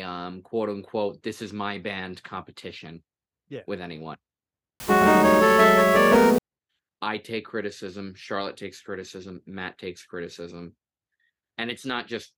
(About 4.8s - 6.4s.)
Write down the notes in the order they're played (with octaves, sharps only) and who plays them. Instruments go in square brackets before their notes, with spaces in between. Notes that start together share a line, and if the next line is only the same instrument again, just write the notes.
[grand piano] F#3 G#3 [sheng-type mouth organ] F#4
[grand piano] G3 A3
[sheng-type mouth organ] D#4
[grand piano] F#3 G#3
[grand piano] G3 A3 [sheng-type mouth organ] C#5
[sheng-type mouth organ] A4
[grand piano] F#3 G#3 [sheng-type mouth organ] E5
[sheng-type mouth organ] C#5
[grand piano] G#3 A#3 [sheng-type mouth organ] D5
[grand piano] A3 B3 [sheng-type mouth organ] A#4